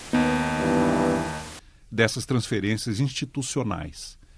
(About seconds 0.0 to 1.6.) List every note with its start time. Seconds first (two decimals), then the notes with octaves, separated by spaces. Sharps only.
0.13 D#2 B3 D#4
0.57 G2 E3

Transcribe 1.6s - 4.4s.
dessas transferências institucionais,